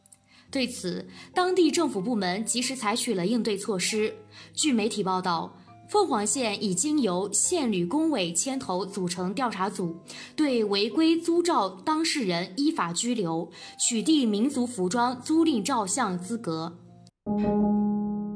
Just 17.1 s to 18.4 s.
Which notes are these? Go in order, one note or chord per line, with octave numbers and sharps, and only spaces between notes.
G#3
G#3
G#3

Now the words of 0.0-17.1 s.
对此，当地政府部门及时采取了应对措施。据媒体报道，凤凰县已经由县旅工委牵头组成调查组，对违规租照当事人依法拘留，取缔民族服装租赁照相资格。